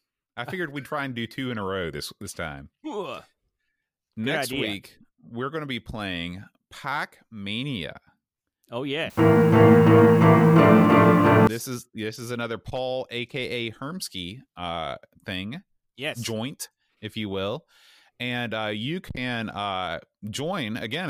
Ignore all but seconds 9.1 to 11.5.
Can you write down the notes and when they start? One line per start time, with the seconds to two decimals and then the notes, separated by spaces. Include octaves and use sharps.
9.17 A2 E3 A#3
9.52 A2 E3 A#3
9.86 A2 E3 A#3
10.21 A2 E3 A#3
10.56 A2 F3 A3 D4
10.90 A2 F3 A3 D4
11.25 A2 F3 A3 D4